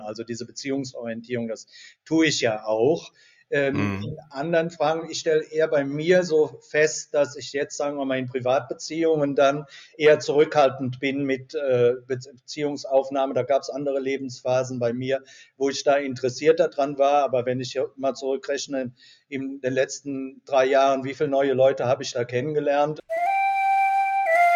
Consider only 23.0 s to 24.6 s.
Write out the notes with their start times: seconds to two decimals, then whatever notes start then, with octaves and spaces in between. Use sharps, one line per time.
23.10 E5
23.18 F5
23.26 G5
24.26 E5
24.36 F5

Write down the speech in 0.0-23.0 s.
Also diese Beziehungsorientierung, das tue ich ja auch. Ähm, mhm. In anderen Fragen, ich stelle eher bei mir so fest, dass ich jetzt, sagen wir mal, in Privatbeziehungen dann eher zurückhaltend bin mit äh, Beziehungsaufnahme. Da gab es andere Lebensphasen bei mir, wo ich da interessierter dran war. Aber wenn ich mal zurückrechne, in den letzten drei Jahren, wie viele neue Leute habe ich da kennengelernt?